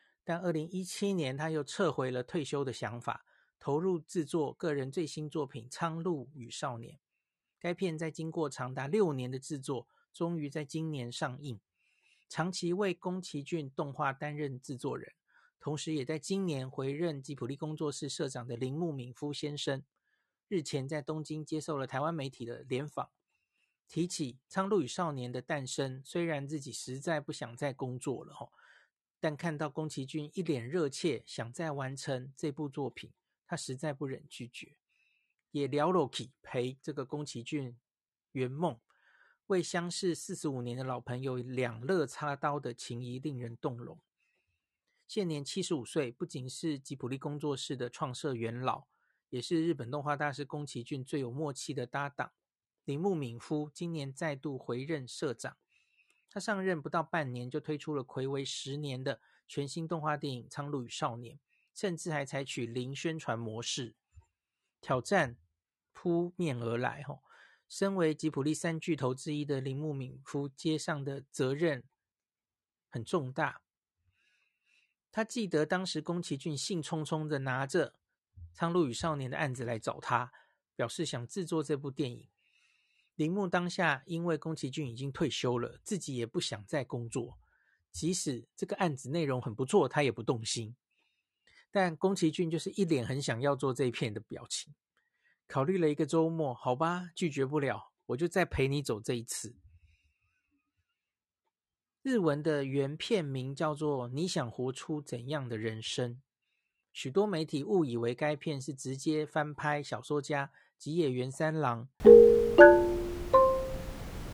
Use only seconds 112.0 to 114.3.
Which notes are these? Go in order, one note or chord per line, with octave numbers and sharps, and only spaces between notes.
A3 G#4 A#4
F4 D5 A5 F#6 G#6
C5 C6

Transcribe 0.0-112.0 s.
但二零一七年他又撤回了退休的想法，投入制作个人最新作品《苍鹭与少年》。该片在经过长达六年的制作，终于在今年上映。长期为宫崎骏动画担任制作人，同时也在今年回任吉卜力工作室社长的铃木敏夫先生，日前在东京接受了台湾媒体的联访。提起《苍鹭与少年》的诞生，虽然自己实在不想再工作了哈，但看到宫崎骏一脸热切想再完成这部作品，他实在不忍拒绝，也聊了起陪这个宫崎骏圆梦，为相识四十五年的老朋友两肋插刀的情谊令人动容。现年七十五岁，不仅是吉卜力工作室的创设元老，也是日本动画大师宫崎骏最有默契的搭档。铃木敏夫今年再度回任社长，他上任不到半年就推出了睽违十年的全新动画电影《苍鹭与少年》，甚至还采取零宣传模式，挑战扑面而来。吼，身为吉卜力三巨头之一的铃木敏夫接上的责任很重大。他记得当时宫崎骏兴冲冲的拿着《苍鹭与少年》的案子来找他，表示想制作这部电影。铃木当下因为宫崎骏已经退休了，自己也不想再工作，即使这个案子内容很不错，他也不动心。但宫崎骏就是一脸很想要做这一片的表情。考虑了一个周末，好吧，拒绝不了，我就再陪你走这一次。日文的原片名叫做《你想活出怎样的人生》，许多媒体误以为该片是直接翻拍小说家吉野源三郎。